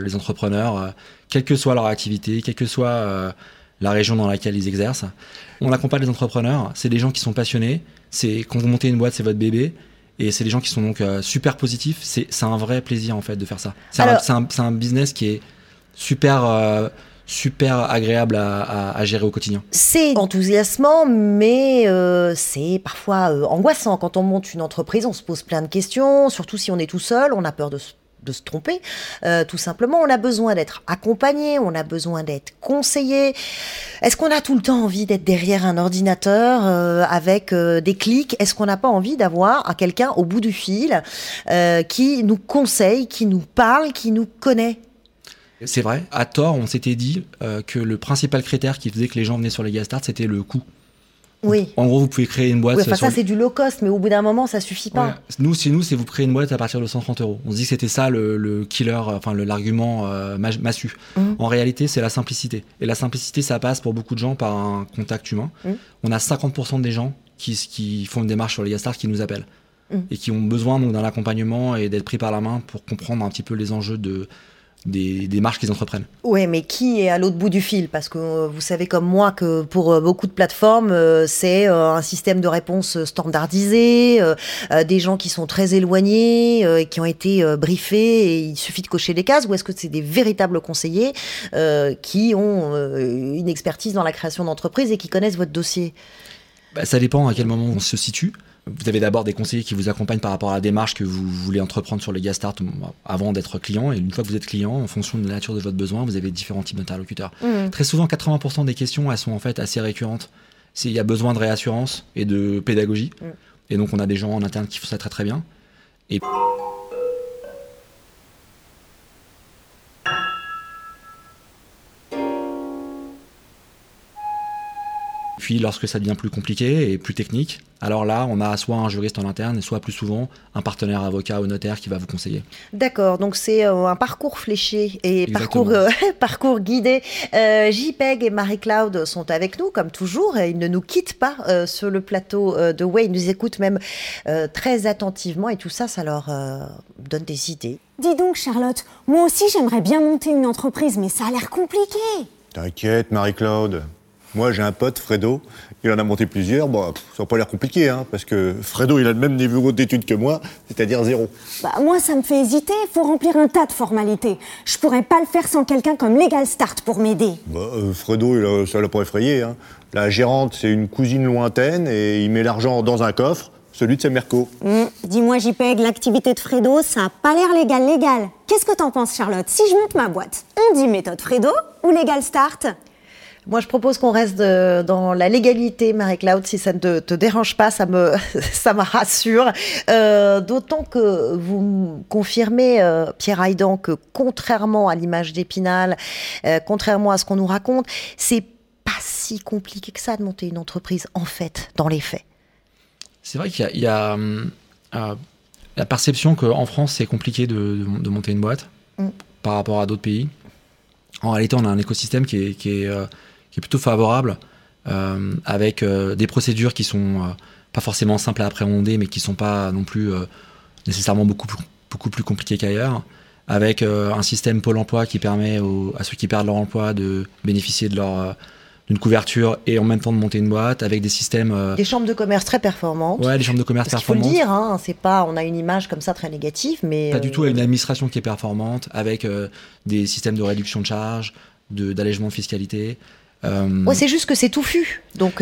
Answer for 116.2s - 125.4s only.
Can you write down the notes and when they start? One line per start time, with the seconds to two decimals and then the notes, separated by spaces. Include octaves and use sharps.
116.22 F4 G4 F#5 C6 D#6 E6
116.33 B4 A5 A#5 C6
116.59 G#5
116.91 A#4 B4
117.44 C#5
120.06 E6 G#6 F7
122.11 C#4 F4 G4 A#4 C5 D5
124.16 G#5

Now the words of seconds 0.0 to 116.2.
les entrepreneurs, quelle que soit leur activité, quelle que soit la région dans laquelle ils exercent. On accompagne les entrepreneurs, c'est des gens qui sont passionnés, c'est quand vous montez une boîte, c'est votre bébé. Et c'est des gens qui sont donc euh, super positifs. C'est un vrai plaisir en fait de faire ça. C'est un, un, business qui est super euh, super agréable à, à, gérer au quotidien. C'est enthousiasmant, mais euh, c'est parfois angoissant. Quand on monte une entreprise, on se pose plein de questions, surtout si on est tout seul, on a peur de se de se tromper. Euh, tout simplement, on a besoin d'être accompagné, on a besoin d'être conseillé. Est-ce qu'on a tout le temps envie d'être derrière un ordinateur euh, avec euh, des clics? Est-ce qu'on n'a pas envie d'avoir quelqu'un au bout du fil qui nous conseille, qui nous parle, qui nous connaît? C'est vrai, à tort, on s'était dit que le principal critère qui faisait que les gens venaient sur les Start, c'était le coût. Oui. En gros, vous pouvez créer une boîte. Oui, ça, c'est du low cost, mais au bout d'un moment, ça suffit pas. Nous, si nous, c'est vous créer une boîte à partir de 130 euros. On se dit que c'était ça le, killer, enfin l'argument euh, massu. Mhm. En réalité, c'est la simplicité. Et la simplicité, ça passe pour beaucoup de gens par un contact humain. Mhm. On a 50% des gens qui, qui, font une démarche sur les Stars qui nous appellent. Mhm. Et qui ont besoin d'un accompagnement et d'être pris par la main pour comprendre un petit peu les enjeux de, des, marches qu'ils entreprennent. Oui, mais qui est à l'autre bout du fil? Parce que euh, vous savez comme moi que pour euh, beaucoup de plateformes, euh, c'est un système de réponse standardisé, des gens qui sont très éloignés, et qui ont été briefés, et il suffit de cocher des cases, ou est-ce que c'est des véritables conseillers qui ont une expertise dans la création d'entreprise et qui connaissent votre dossier? Bah, Ça dépend à quel moment on se situe. Vous avez d'abord des conseillers qui vous accompagnent par rapport à la démarche que vous voulez entreprendre sur les Start avant d'être client. Et une fois que vous êtes client, en fonction de la nature de votre besoin, vous avez différents types d'interlocuteurs. Mmh. Très souvent, 80% des questions, elles sont en fait assez récurrentes. S'il y a besoin de réassurance et de pédagogie. Mmh. Et donc, on a des gens en interne qui font ça très très bien. Et